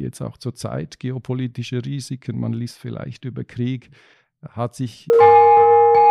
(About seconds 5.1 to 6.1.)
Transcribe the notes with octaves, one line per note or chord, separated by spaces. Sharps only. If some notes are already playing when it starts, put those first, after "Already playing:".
Already playing: A#4
G#5 C6
A#4
G#5